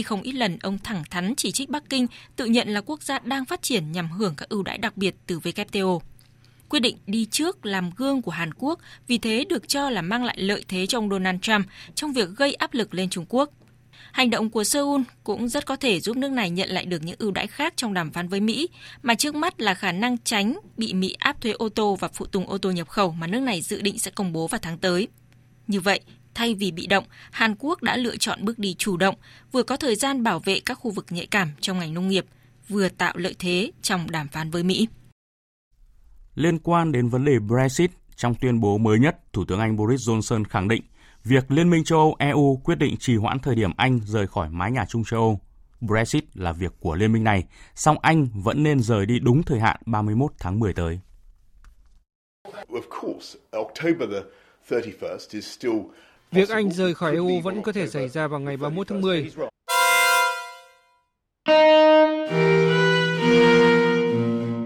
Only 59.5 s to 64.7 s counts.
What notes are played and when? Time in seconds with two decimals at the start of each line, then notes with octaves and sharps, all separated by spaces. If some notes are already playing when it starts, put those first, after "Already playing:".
59.70 B4 C5 F5
61.48 D#4
62.28 E3 G4 A#4
62.69 B4
63.17 F3 B3 A#4
64.10 A#2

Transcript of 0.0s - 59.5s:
không ít lần ông thẳng thắn chỉ trích Bắc Kinh tự nhận là quốc gia đang phát triển nhằm hưởng các ưu đãi đặc biệt từ WTO. Quyết định đi trước làm gương của Hàn Quốc vì thế được cho là mang lại lợi thế cho ông Donald Trump trong việc gây áp lực lên Trung Quốc– Hành động của Seoul cũng rất có thể giúp nước này nhận lại được những ưu đãi khác trong đàm phán với Mỹ, mà trước mắt là khả năng tránh bị Mỹ áp thuế ô tô và phụ tùng ô tô nhập khẩu mà nước này dự định sẽ công bố vào tháng tới. Như vậy, thay vì bị động, Hàn Quốc đã lựa chọn bước đi chủ động, vừa có thời gian bảo vệ các khu vực nhạy cảm trong ngành nông nghiệp, vừa tạo lợi thế trong đàm phán với Mỹ. Liên quan đến vấn đề Brexit, trong tuyên bố mới nhất, Thủ tướng Anh Boris Johnson khẳng định việc Liên minh châu Âu EU quyết định trì hoãn thời điểm Anh rời khỏi mái nhà chung châu Âu. Brexit là việc của liên minh này, song Anh vẫn nên rời đi đúng thời hạn 31 tháng 10 tới. Việc Anh rời khỏi EU vẫn có thể xảy ra vào ngày 31 tháng 10.